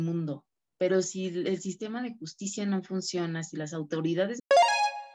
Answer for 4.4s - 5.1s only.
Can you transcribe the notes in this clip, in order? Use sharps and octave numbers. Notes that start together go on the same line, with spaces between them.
C#5
F5
A#5
G#5